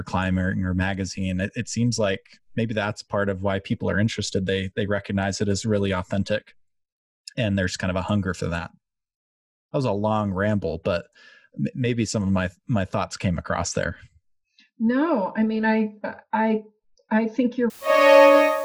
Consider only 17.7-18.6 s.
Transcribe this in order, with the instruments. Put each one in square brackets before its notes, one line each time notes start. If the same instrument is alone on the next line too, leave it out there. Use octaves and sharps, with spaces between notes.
[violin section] D4 C#5 D#5